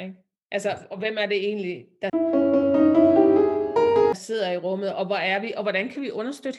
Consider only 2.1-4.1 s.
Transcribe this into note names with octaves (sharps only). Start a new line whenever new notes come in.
E4
C#4
C#4
D#4
E4
G4
G#4
A#4
G#4